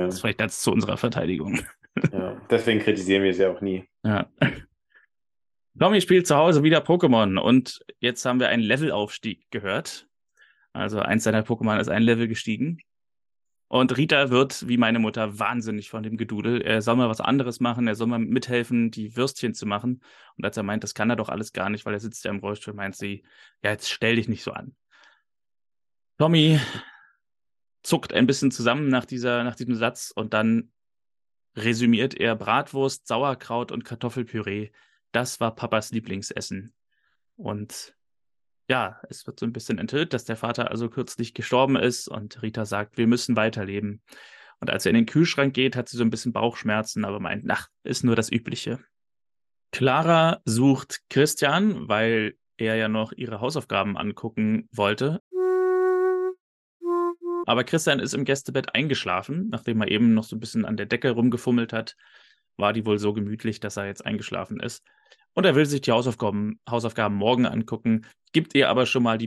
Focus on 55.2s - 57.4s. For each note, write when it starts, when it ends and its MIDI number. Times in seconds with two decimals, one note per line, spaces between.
55.33 56.28 66
56.82 57.09 65
57.23 57.41 65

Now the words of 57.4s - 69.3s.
Aber Christian ist im Gästebett eingeschlafen, nachdem er eben noch so ein bisschen an der Decke rumgefummelt hat. War die wohl so gemütlich, dass er jetzt eingeschlafen ist. Und er will sich die Hausaufgaben, Hausaufgaben morgen angucken, gibt ihr aber schon mal die